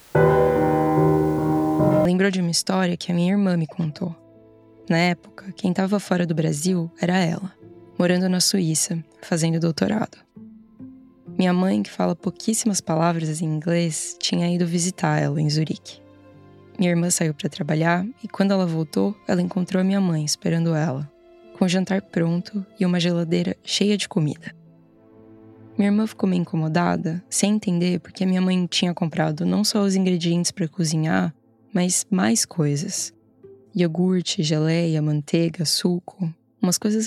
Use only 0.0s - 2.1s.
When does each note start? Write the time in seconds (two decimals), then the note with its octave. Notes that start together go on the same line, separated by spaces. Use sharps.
0.15 D#2 B4
0.55 D#3
0.97 D#2
1.38 D#3
1.79 F#1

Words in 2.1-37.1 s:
lembrou de uma história que a minha irmã me contou. Na época, quem estava fora do Brasil era ela, morando na Suíça, fazendo doutorado. Minha mãe, que fala pouquíssimas palavras em inglês, tinha ido visitar ela em Zurique. Minha irmã saiu para trabalhar e quando ela voltou, ela encontrou a minha mãe esperando ela, com o jantar pronto e uma geladeira cheia de comida. Minha irmã ficou meio incomodada, sem entender porque minha mãe tinha comprado não só os ingredientes para cozinhar, mas mais coisas. Iogurte, geleia, manteiga, suco, umas coisas